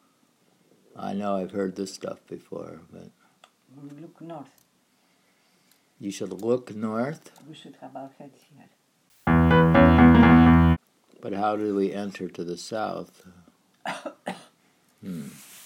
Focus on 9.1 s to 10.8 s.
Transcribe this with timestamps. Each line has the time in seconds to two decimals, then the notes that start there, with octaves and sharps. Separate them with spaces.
9.27 E2
9.51 E2 B4
9.74 E2 C#4
9.98 E2 B3
10.15 A#3
10.23 E2
10.30 B3
10.46 E2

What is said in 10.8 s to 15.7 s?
but how do we enter to the south? Hmm.